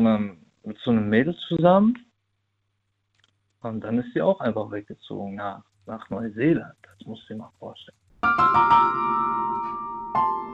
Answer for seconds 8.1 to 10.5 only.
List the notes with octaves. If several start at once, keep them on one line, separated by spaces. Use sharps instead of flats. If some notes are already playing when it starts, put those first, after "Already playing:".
D6 F6
C6 E6
A#5 D6
A#5 D6
A5 C6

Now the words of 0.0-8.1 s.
einem, mit so einem Mädel zusammen. Und dann ist sie auch einfach weggezogen nach, nach Neuseeland. Das musst du dir mal vorstellen.